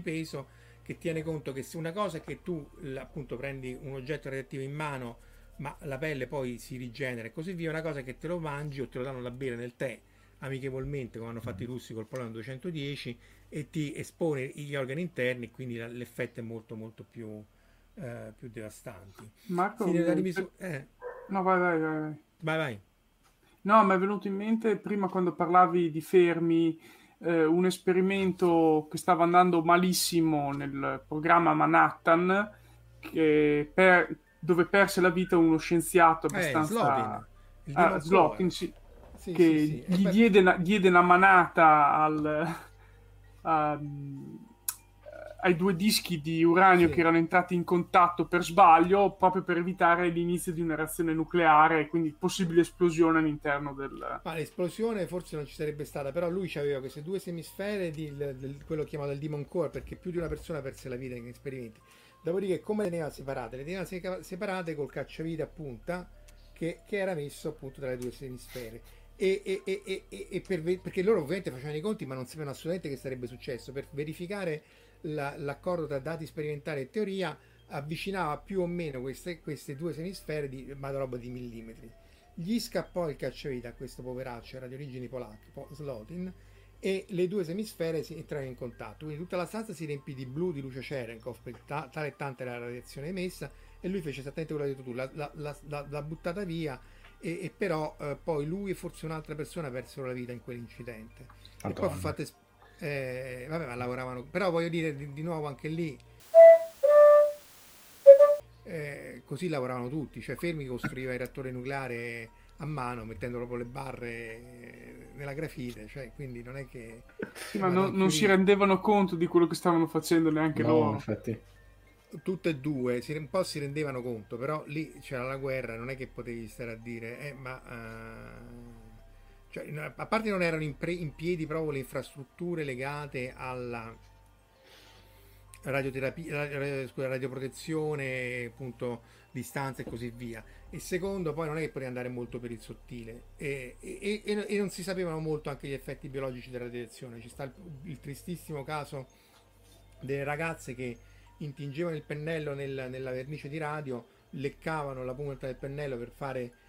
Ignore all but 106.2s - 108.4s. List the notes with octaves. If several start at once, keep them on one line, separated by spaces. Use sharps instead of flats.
E5
C#5
D5
C#5
D5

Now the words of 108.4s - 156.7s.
eh, così lavoravano tutti, cioè Fermi costruiva il reattore nucleare a mano mettendo proprio le barre eh, nella grafite, cioè quindi non è che... Sì, ma non, non si rendevano conto di quello che stavano facendo neanche No, loro. infatti. Tutte e due si, un po' si rendevano conto, però lì c'era la guerra, non è che potevi stare a dire, eh, ma... eh, cioè, a parte non erano in, pre- in piedi proprio le infrastrutture legate alla radioterapia, radio- scusa, radioprotezione, appunto, distanza e così via. E secondo, poi non è che potevi andare molto per il sottile e, e- e- e non si sapevano molto anche gli effetti biologici della radiazione. Ci sta il, il tristissimo caso delle ragazze che intingevano il pennello nel- nella vernice di radio, leccavano la punta del pennello per fare